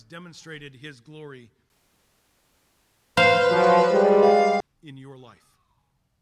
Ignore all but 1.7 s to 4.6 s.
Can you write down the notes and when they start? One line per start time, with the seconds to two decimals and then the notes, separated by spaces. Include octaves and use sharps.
3.17 B4 C5 F5
3.50 F3 F#3
3.90 G3 G#3
4.21 F5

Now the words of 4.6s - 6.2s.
in your life.